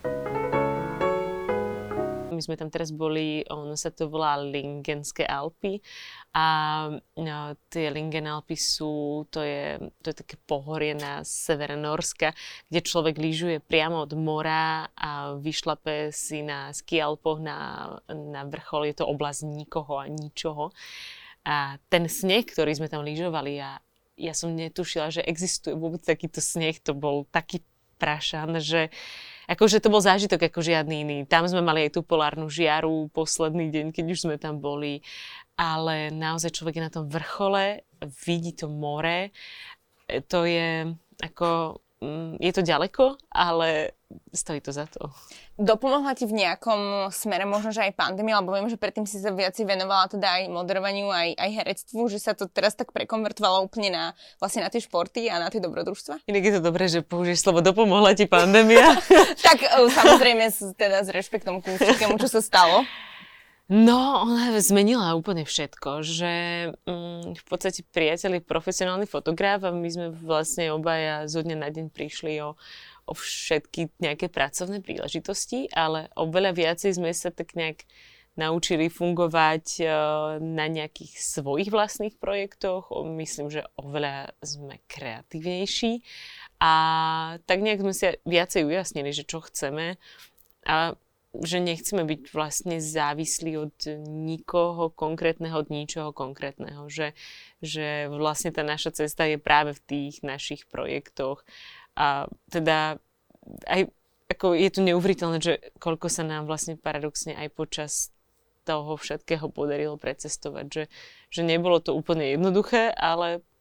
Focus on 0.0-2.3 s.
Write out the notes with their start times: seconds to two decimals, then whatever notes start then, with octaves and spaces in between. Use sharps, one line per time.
0.04 C#2 B4 D#5
0.26 C#3 G#4
0.35 A4
0.43 B4
0.52 C#2 A4 C#5
0.77 E3
1.00 F#3 A4 C#5
1.25 F#3
1.48 G#2 G#4 B4
1.73 G#2
1.91 G#4
1.97 C#2 D#4 F#4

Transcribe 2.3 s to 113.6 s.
My sme tam teraz boli, ono sa to volá Lingenské Alpy a no, tie Lingen Alpy sú, to je, to je také pohorie na severe Norska, kde človek lyžuje priamo od mora a vyšlape si na ski Alpoch na, na vrchol. Je to oblasť nikoho a ničoho. A ten sneh, ktorý sme tam lyžovali a ja som netušila, že existuje vôbec takýto sneh. To bol taký prašan, že akože to bol zážitok ako žiadny iný. Tam sme mali aj tú polárnu žiaru posledný deň, keď už sme tam boli. Ale naozaj človek je na tom vrchole, vidí to more. To je ako je to ďaleko, ale stojí to za to. Dopomohla ti v nejakom smere možno, že aj pandémia, lebo viem, že predtým si sa viac venovala teda aj moderovaniu, aj, aj herectvu, že sa to teraz tak prekonvertovalo úplne na, vlastne na tie športy a na tie dobrodružstva? Inak je to dobré, že použiješ slovo dopomohla ti pandémia. tak e, samozrejme teda s rešpektom ku všetkému, čo sa stalo. No, ona zmenila úplne všetko, že mm, v podstate priateľ je profesionálny fotograf a my sme vlastne obaja zo dňa na deň prišli o, o všetky nejaké pracovné príležitosti, ale oveľa viacej sme sa tak nejak naučili fungovať uh, na nejakých svojich vlastných projektoch. Myslím, že oveľa sme kreatívnejší a tak nejak sme si viacej ujasnili, že čo chceme. A že nechceme byť vlastne závislí od nikoho konkrétneho, od ničoho konkrétneho. Že, že vlastne tá naša cesta je práve v tých našich projektoch. A teda aj ako je to neuveriteľné, že koľko sa nám vlastne paradoxne aj počas toho všetkého podarilo precestovať. Že, že nebolo to úplne jednoduché, ale,